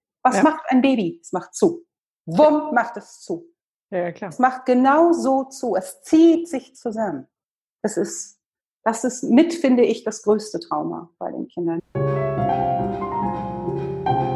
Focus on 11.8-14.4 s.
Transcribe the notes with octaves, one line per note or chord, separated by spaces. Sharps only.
C#2 C#3 G3 C#5
E5
C2 C3 F3 F5
G5
F5
C2 A#2 G3
C6
A#5
C2 A#2 F3 G#5
F2 C#3 G3
C#2 C3 F3 G5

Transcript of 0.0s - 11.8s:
was ja. macht ein Baby? Es macht zu. Wumm macht es zu. Ja, klar. Es macht genau so zu. Es zieht sich zusammen. Das ist, das ist mit, finde ich, das größte Trauma bei den Kindern.